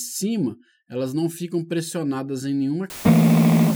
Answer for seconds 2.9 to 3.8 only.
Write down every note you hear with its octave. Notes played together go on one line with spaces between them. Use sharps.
E3 A3 A#3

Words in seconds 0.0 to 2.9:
cima, elas não ficam pressionadas em nenhuma